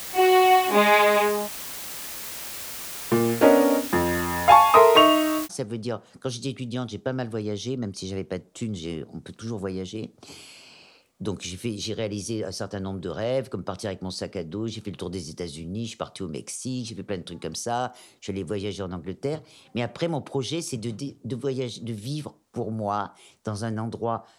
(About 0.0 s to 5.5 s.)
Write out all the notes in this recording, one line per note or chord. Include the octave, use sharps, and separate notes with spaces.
F#4
G#3
A#2
B3 C#4 D4 A#4 D#5
F2
F5 G#5 A5 C#6
A4 A#4 E5 C6 D#6
D#4 E5 C#6 F7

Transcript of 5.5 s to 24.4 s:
Ça veut dire, quand j'étais étudiante, j'ai pas mal voyagé, même si j'avais pas de thunes, on peut toujours voyager. Donc j'ai réalisé un certain nombre de rêves, comme partir avec mon sac à dos. J'ai fait le tour des États-Unis, je suis parti au Mexique, j'ai fait plein de trucs comme ça. J'allais voyager en Angleterre. Mais après, mon projet, c'est de, de voyager, de vivre pour moi dans un endroit